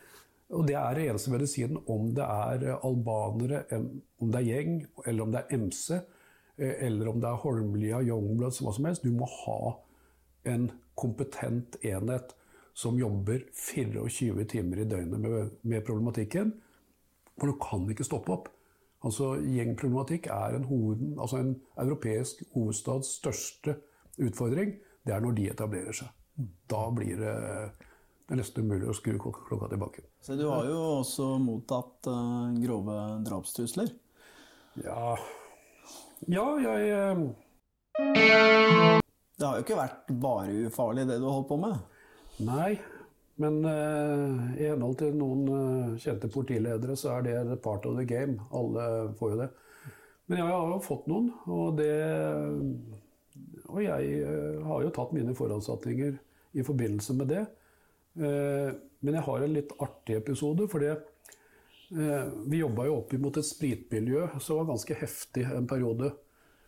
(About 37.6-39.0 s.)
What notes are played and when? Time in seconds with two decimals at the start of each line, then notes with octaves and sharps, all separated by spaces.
37.95 C#4 D#5
38.16 A3 E5
38.32 F6
38.54 E5
38.68 E3 C6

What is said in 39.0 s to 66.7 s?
Det har jo ikke vært bare ufarlig, det du har holdt på med? Nei, men uh, i henhold til noen kjente politiledere, så er det part of the game. Alle får jo det. Men jeg har jo fått noen, og det Og jeg har jo tatt mine forhåndsatninger i forbindelse med det. Eh, men jeg har en litt artig episode. fordi eh, vi jobba jo opp mot et spritmiljø som var ganske heftig en periode.